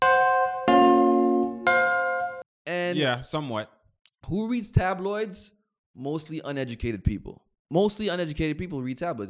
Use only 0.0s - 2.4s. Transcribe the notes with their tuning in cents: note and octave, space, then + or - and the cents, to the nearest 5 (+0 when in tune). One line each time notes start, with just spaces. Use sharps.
C5 +0 F#5 +0
A#3 +0 C#4 +0 F4 +30
C5 +0 F5 +25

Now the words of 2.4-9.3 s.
And Yeah, somewhat. who reads tabloids? Mostly uneducated people. mostly uneducated people read tabloids.